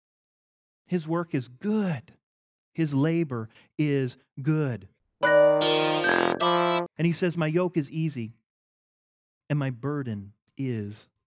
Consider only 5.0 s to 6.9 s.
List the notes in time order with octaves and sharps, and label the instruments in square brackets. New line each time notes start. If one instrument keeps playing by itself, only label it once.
[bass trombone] D#3 [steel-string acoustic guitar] D5 [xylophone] B5 F#6 A#6
[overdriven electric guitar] F3 [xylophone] A#4
[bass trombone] F1 [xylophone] G6 G#6
[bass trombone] F3 [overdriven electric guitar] E5 B5 [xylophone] D6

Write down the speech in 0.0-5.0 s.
His work is good, his labor is good.